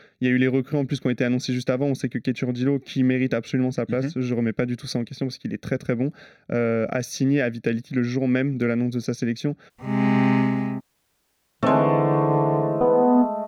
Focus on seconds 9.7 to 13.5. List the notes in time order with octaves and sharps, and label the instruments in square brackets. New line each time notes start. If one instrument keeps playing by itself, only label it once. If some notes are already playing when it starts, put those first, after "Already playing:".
[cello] C3 G#3
[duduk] D3 [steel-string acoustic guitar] E3 C4 D#4 [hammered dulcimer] G#3 A3
[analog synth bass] B3